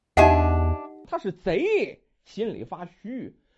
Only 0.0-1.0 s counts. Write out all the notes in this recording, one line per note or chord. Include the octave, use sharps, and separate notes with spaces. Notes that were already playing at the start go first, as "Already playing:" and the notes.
E2 D4 D#4 G4 D#5 E5 F#5 G#5